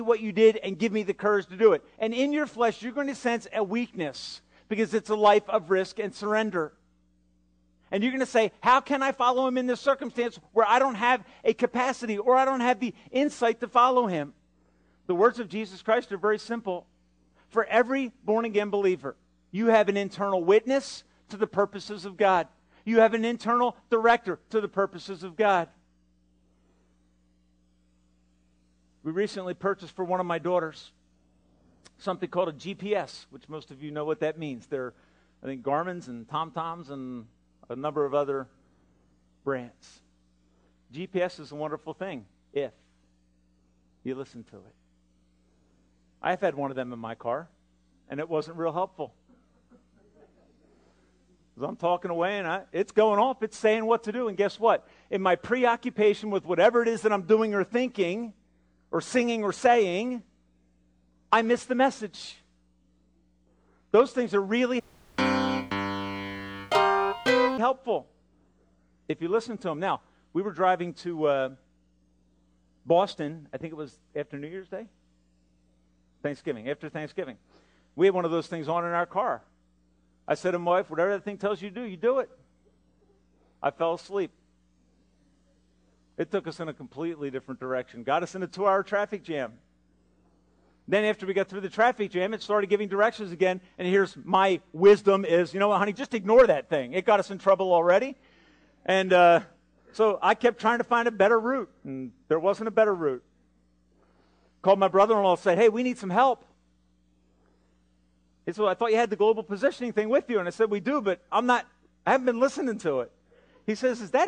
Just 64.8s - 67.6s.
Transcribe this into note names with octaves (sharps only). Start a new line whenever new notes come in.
G2 C4
G2
G3 D#5 F5 A#5 C6
C4 D#4 B4 C5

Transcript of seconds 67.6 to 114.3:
helpful if you listen to them. Now, we were driving to uh, Boston, I think it was after New Year's Day? Thanksgiving, after Thanksgiving. We had one of those things on in our car. I said to my wife, whatever that thing tells you to do, you do it. I fell asleep. It took us in a completely different direction, got us in a two hour traffic jam. Then after we got through the traffic jam, it started giving directions again. And here's my wisdom is, you know what, honey, just ignore that thing. It got us in trouble already. And uh, so I kept trying to find a better route, and there wasn't a better route. Called my brother-in-law, and said, "Hey, we need some help." He said, well, "I thought you had the global positioning thing with you," and I said, "We do, but I'm not. I haven't been listening to it." He says, "Is that